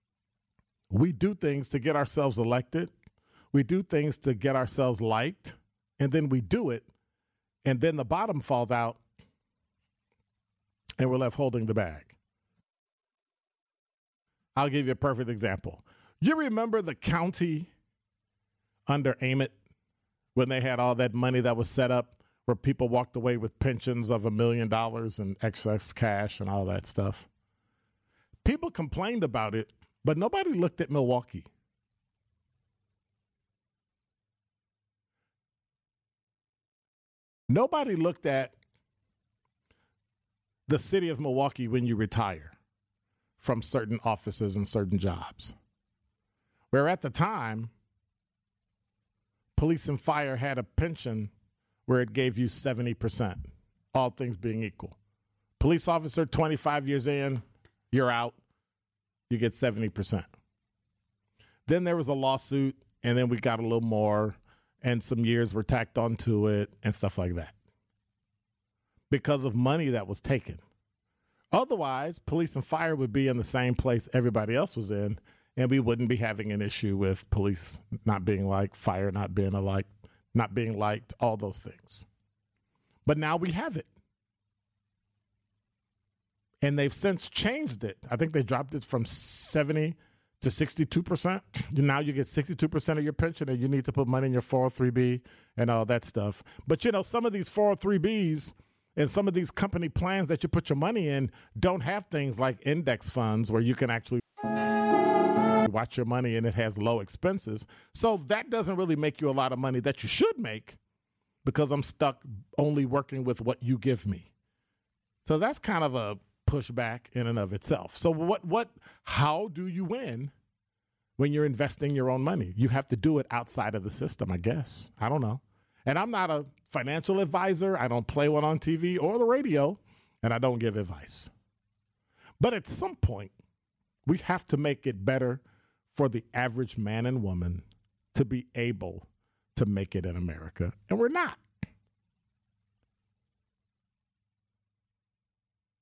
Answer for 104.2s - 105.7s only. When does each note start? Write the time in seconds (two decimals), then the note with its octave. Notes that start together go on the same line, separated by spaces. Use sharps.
104.43 A2 G#4
104.90 F#3 A3 D4 F4
105.36 A2 A4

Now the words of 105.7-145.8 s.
watch your money and it has low expenses. So that doesn't really make you a lot of money that you should make because I'm stuck only working with what you give me. So that's kind of a pushback in and of itself. So what what how do you win when you're investing your own money? You have to do it outside of the system, I guess. I don't know. And I'm not a financial advisor. I don't play one on TV or the radio and I don't give advice. But at some point, we have to make it better for the average man and woman to be able to make it in America, and we're not.